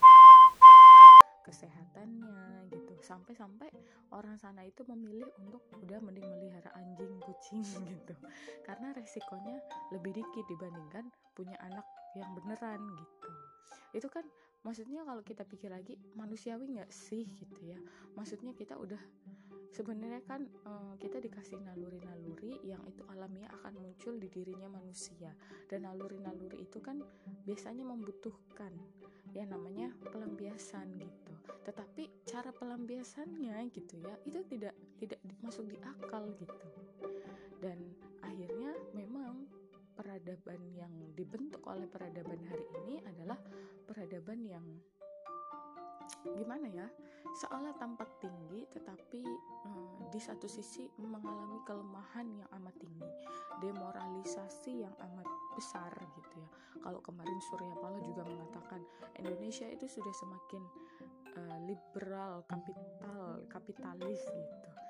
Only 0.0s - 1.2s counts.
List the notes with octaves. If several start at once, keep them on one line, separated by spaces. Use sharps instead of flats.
C6
C6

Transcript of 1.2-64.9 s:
kesehatannya gitu. Sampai-sampai orang sana itu memilih untuk udah mending melihara anjing kucing gitu. Karena resikonya lebih dikit dibandingkan punya anak yang beneran gitu. Itu kan maksudnya kalau kita pikir lagi manusiawi nggak sih gitu ya? Maksudnya kita udah sebenarnya kan uh, kita dikasih naluri-naluri yang itu alamiah akan muncul di dirinya manusia. Dan naluri-naluri itu kan biasanya membutuhkan ya namanya pelampiasan gitu. Tetapi cara pelampiasannya gitu ya itu tidak tidak masuk di akal gitu. Dan akhirnya memang peradaban yang dibentuk oleh peradaban hari ini adalah peradaban yang gimana ya? Seolah tampak tinggi tetapi hmm, di satu sisi mengalami kelemahan yang amat tinggi. Demoralisasi yang amat besar gitu ya. Kalau kemarin Surya Paloh juga mengatakan Indonesia itu sudah semakin uh, liberal kapital kapitalis gitu.